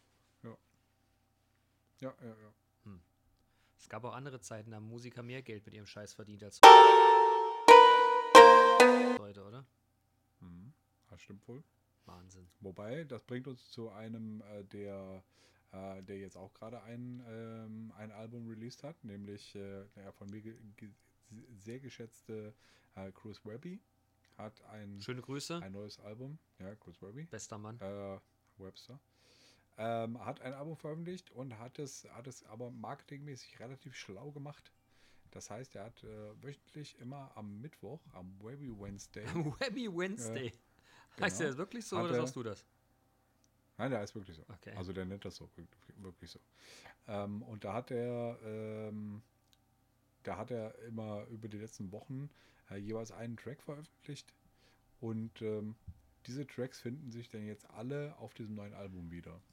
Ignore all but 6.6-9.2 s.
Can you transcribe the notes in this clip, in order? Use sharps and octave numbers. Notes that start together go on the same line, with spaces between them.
F#4 G4 A4 A#4
A#4 B4
A#3 A#4 C5
B3